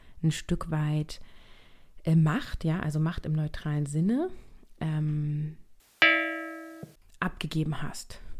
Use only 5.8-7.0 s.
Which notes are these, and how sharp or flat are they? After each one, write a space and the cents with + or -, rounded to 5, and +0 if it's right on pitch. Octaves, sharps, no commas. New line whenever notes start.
E4 -30 D5 +0 F5 -25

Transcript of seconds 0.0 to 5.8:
ein Stück weit äh, Macht, ja, also Macht im neutralen Sinne, ähm,